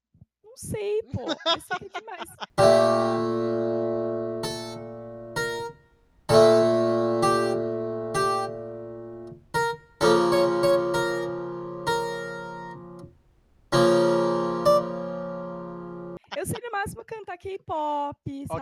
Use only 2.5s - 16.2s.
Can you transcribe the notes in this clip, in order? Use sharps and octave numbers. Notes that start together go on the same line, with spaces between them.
A#2 A3 G4
A4
A#4
A#2 A3 A4
G4
G4
A#4
C#3 F3 A#3 A4
C#5
C#5
A#4
A#4
C#3 F3 A#3
D5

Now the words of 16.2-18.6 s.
Eu sei no máximo cantar K-pop, sabe?